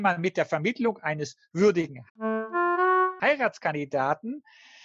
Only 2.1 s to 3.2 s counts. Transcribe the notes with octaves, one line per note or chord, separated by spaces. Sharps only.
A3
F4
F#4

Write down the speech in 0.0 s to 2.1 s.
man mit der Vermittlung eines würdigen